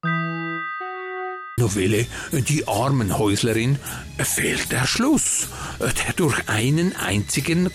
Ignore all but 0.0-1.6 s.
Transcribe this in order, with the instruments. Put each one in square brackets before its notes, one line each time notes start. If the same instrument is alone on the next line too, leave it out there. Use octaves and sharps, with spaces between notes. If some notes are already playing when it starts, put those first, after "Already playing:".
[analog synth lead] E3 [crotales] D#6 G6 B6
[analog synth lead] F#4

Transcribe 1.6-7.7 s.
Novelle Die Armenhäuslerin fehlt der Schluss, der durch einen einzigen